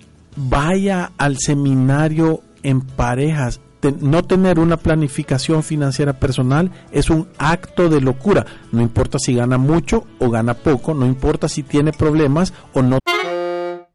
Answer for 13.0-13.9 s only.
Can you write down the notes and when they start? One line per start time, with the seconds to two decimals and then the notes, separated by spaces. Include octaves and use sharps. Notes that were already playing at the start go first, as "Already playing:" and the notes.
13.07 F4
13.13 G#4
13.18 F#4
13.23 F3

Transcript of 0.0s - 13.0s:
vaya al seminario en parejas no tener una planificación financiera personal es un acto de locura. No importa si gana mucho o gana poco, no importa si tiene problemas o no